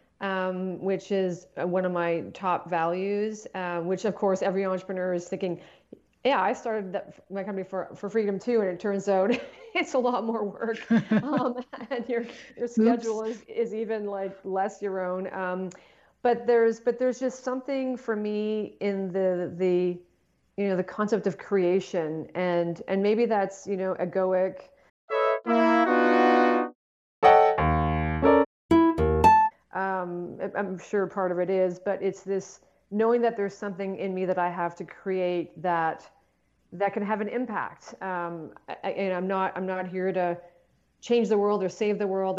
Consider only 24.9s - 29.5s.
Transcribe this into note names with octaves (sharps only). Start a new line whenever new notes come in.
A4 B4 C#5 D#5 E5
A#3 E4
B3 D4 D#4 F4 F#4
A4 C#5 D#5 F#5 G5 A5
D#2
C#4 A4 A#4 D5
E4
D#2
A5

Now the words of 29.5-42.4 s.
um, i'm sure part of it is but it's this knowing that there's something in me that i have to create that that can have an impact. Um, I, and i'm not i'm not here to change the world or save the world.